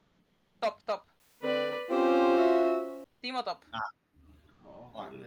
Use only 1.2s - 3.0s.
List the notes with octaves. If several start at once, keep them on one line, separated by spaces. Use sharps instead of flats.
D3 C4 B4 D5
C4 C#4 F4 G4 C5
F#4 E5